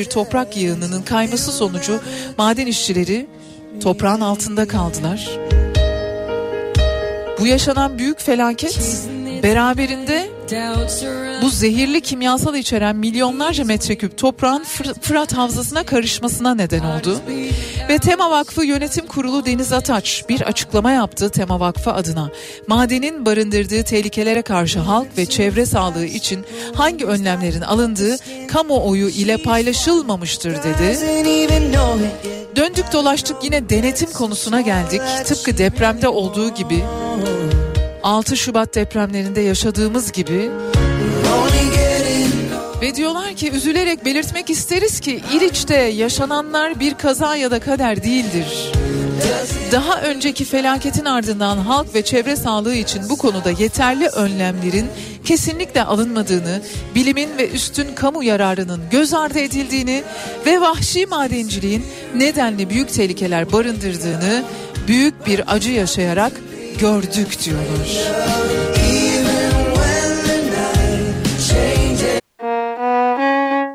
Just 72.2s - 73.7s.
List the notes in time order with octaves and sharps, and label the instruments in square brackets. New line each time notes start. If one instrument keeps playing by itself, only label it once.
[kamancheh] A#3
B3
C#4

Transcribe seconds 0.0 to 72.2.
toprak yığınının kayması sonucu maden işçileri toprağın altında kaldılar. Bu yaşanan büyük felaket beraberinde bu zehirli kimyasal içeren milyonlarca metreküp toprağın Fır- Fırat Havzası'na karışmasına neden oldu. Ve Tema Vakfı Yönetim Kurulu Deniz Ataç bir açıklama yaptı Tema Vakfı adına. Madenin barındırdığı tehlikelere karşı halk ve çevre sağlığı için hangi önlemlerin alındığı kamuoyu ile paylaşılmamıştır dedi. Döndük dolaştık yine denetim konusuna geldik. Tıpkı depremde olduğu gibi 6 Şubat depremlerinde yaşadığımız gibi ve diyorlar ki üzülerek belirtmek isteriz ki İliç'te yaşananlar bir kaza ya da kader değildir. Daha önceki felaketin ardından halk ve çevre sağlığı için bu konuda yeterli önlemlerin kesinlikle alınmadığını, bilimin ve üstün kamu yararının göz ardı edildiğini ve vahşi madenciliğin nedenli büyük tehlikeler barındırdığını büyük bir acı yaşayarak gördük diyorlar.